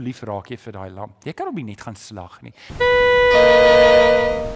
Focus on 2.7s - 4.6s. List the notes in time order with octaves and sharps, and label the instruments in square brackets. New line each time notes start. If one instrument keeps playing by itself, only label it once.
[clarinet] B4
[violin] A#3 D#5